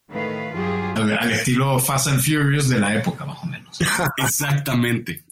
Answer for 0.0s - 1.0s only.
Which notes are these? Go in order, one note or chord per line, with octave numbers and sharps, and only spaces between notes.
A2 D#3 A3 B4 F5
G2 F#3 F4 G4 G#4